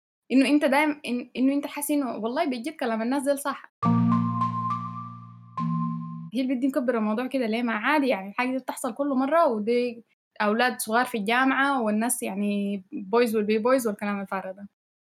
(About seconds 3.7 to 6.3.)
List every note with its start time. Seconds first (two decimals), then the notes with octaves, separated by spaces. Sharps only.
3.83 A#2 F3 A#3 D6
4.12 C6
4.41 C6
4.70 D6
5.57 E3 A#3 C6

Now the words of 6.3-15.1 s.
هي اللي بدي مكبر الموضوع كده ليه؟ ما عادي يعني الحاجة دي بتحصل كل مرة ودي أولاد صغار في الجامعة والناس يعني boys will be boys والكلام الفارغ ده.